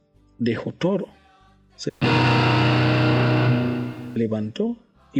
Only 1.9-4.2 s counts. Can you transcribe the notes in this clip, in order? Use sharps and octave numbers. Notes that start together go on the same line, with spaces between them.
B2 B3 D#4 A#4